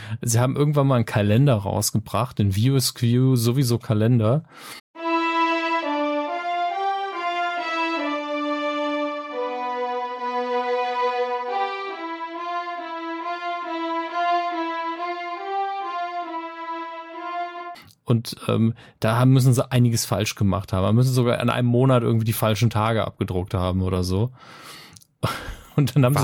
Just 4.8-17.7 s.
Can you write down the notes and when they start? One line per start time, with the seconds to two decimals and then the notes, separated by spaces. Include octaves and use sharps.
4.99 E4 E5
5.86 D4 D5
6.30 F4 F5
6.73 G4 G5
7.16 F4 F5
7.60 E4 E5
8.03 D4 D5
9.33 B3 B4
10.20 B3 B4
11.50 G4
11.93 E4
12.37 F4
12.80 E4
13.24 F4
13.67 E4
14.10 F4
14.53 E4
14.97 F4
15.41 G4
15.84 F4
16.28 E4
17.14 F4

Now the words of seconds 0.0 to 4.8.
sie haben irgendwann mal einen Kalender rausgebracht, den View Skew sowieso Kalender.